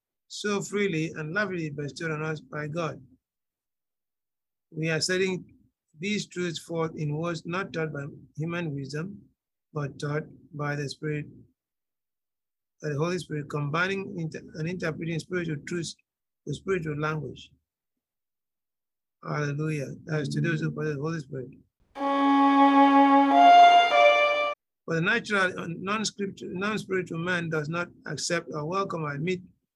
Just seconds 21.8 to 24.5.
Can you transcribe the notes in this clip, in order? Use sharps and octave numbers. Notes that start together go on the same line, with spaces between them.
C#4
F5
D5